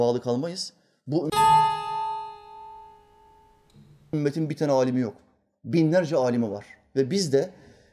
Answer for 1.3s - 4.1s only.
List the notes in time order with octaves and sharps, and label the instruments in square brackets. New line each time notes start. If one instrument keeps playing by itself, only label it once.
[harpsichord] G#4 A5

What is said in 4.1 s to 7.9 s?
ümmetin bir tane alimi yok. Binlerce alimi var. Ve biz de